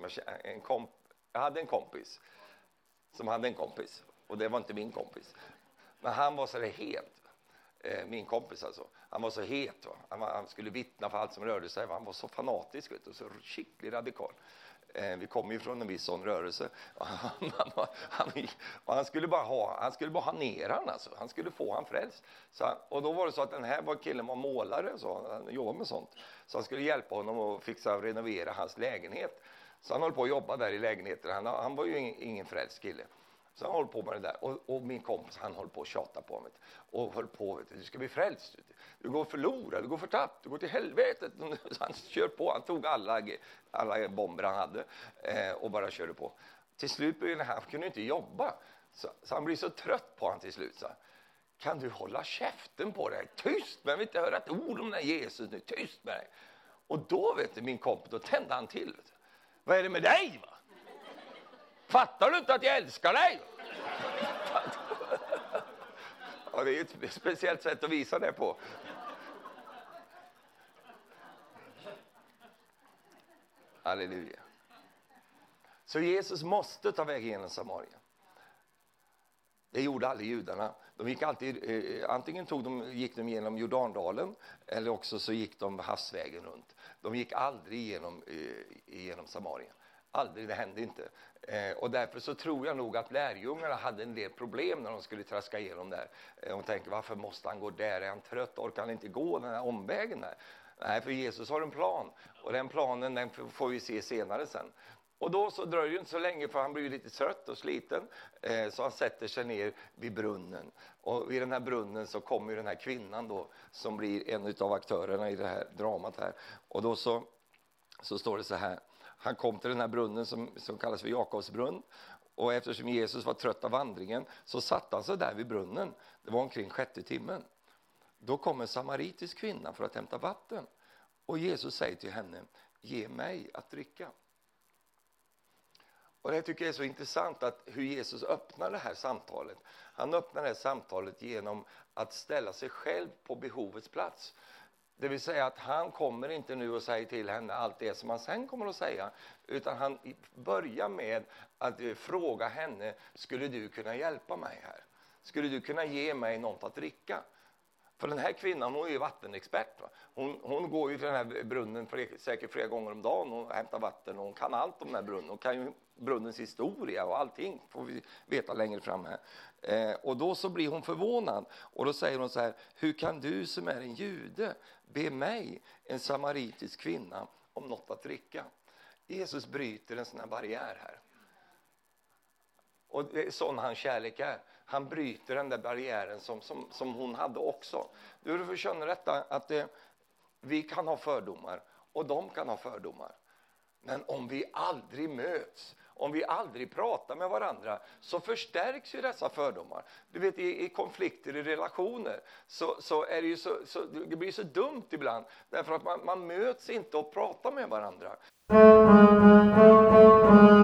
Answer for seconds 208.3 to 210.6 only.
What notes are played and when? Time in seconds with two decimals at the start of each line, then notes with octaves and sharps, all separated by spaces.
208.51 A3
208.86 G#3
209.20 G#3
209.54 A3
209.90 A3
210.24 G#3